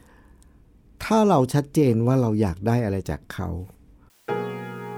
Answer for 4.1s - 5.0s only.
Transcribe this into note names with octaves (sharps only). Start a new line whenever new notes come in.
B2 F#3 A#3 G#4 A#4